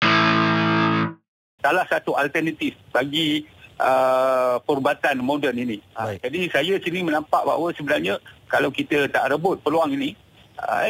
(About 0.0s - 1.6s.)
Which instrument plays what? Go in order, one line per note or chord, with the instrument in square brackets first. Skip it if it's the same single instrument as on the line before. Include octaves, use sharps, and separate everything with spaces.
[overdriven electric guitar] A2 E3